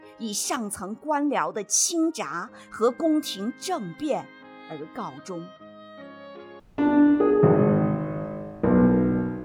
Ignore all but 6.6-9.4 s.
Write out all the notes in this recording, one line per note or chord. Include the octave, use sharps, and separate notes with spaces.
D4
G#4
G#1
B1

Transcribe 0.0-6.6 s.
以上层官僚的倾轧和宫廷政变而告终。